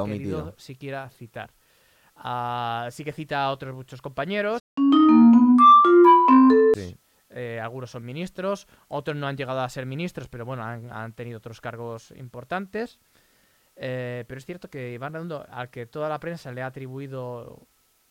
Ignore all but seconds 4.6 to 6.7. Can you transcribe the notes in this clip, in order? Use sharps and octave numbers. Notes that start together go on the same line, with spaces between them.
C#4
D#4
A#3
B3
D6
F4
B5
C4
A4